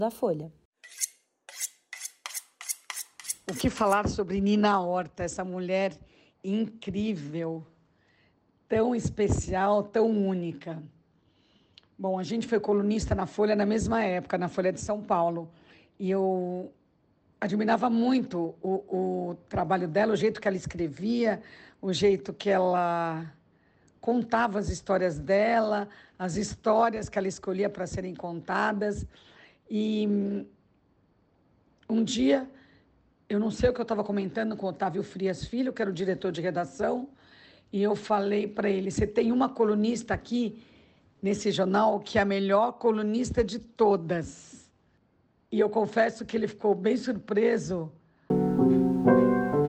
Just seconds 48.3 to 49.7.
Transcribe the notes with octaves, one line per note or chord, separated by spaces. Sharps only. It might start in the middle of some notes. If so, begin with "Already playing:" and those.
Already playing: D3 F#3 B3
C3 F#3 C4
B2 G3 B3 F#4 C5
D3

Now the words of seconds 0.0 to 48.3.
da Folha. O que falar sobre Nina Horta, essa mulher incrível, tão especial, tão única? Bom, a gente foi colunista na Folha na mesma época, na Folha de São Paulo, e eu admirava muito o, o trabalho dela, o jeito que ela escrevia, o jeito que ela contava as histórias dela, as histórias que ela escolhia para serem contadas. E um dia, eu não sei o que eu estava comentando com o Otávio Frias Filho, que era o diretor de redação, e eu falei para ele: você tem uma colunista aqui nesse jornal que é a melhor colunista de todas. E eu confesso que ele ficou bem surpreso